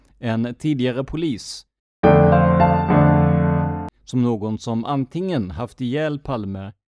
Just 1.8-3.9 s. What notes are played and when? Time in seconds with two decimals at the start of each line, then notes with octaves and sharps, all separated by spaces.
2.03 F2 D3 A3 D4 D5 G5
2.32 C5 F5
2.60 F5 A5
2.88 F2 D3 A3 D4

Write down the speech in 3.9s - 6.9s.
som någon som antingen haft ihjäl Palme